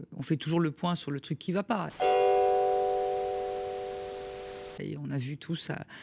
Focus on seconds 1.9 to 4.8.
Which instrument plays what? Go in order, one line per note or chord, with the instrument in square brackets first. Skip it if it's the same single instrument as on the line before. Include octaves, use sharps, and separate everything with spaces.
[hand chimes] G4 A4 B4 D5 F#5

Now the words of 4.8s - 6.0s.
Et on a vu tous à,